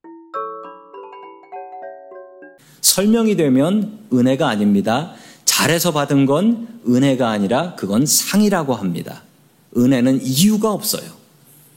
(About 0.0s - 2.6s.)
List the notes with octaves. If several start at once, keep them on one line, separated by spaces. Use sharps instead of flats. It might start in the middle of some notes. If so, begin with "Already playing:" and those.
E4
A4 C#5 C#6 E6
D4 B5 D6
G4 B4 B5
A5
G5 B5
E4 G5 B5
G5
G4 C#5 F#5 A5
F#5
C#4 C#5 E5
F#4 C#5
D4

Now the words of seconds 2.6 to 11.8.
설명이 되면 은혜가 아닙니다. 잘해서 받은 건 은혜가 아니라 그건 상이라고 합니다. 은혜는 이유가 없어요.